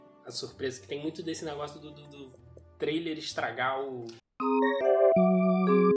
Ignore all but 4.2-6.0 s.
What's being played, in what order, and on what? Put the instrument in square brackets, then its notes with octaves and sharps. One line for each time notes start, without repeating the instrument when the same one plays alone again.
[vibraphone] C4 G#4 A#5 [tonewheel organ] D#6
[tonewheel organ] C#5 A#6
[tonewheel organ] G4 C5 D5 [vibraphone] E5 F#5
[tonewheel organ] F#3 D6
[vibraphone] C4 G#4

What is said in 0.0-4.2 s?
a surpresa? Que tem muito desse negócio do, do- do trailer estragar o.